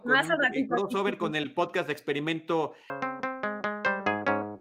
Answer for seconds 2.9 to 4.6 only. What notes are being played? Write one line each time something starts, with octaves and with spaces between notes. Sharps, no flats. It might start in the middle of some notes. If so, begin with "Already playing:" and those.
Already playing: C#3 C5
C4
C4
G#3
G#3
G3 C5
G#2 G#4
G#2 C#4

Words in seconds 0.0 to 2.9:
más al ratito. Crossover con el podcast de Experimento